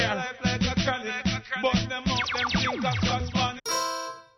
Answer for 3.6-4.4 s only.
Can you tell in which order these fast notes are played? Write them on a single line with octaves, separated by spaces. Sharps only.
A#4 E4 C5